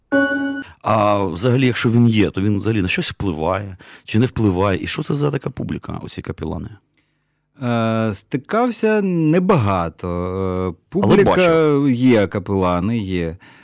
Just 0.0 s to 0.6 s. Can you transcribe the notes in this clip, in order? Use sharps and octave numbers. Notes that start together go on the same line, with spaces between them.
C#4 F#6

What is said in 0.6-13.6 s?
А взагалі, якщо він є, то він взагалі на щось впливає чи не впливає. І що це за така публіка, оці капелани? Е, стикався небагато. Е, публіка є капелани, є.